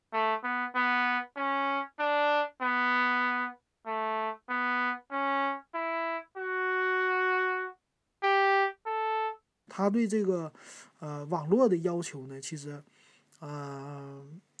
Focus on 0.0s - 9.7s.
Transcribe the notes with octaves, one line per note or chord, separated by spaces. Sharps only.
A3
B3
B3
C#4
D4
B3
A3
B3
C#4
E4
F#4
G4
A4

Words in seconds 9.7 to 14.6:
他对这个呃网络的要求呢，其实，嗯。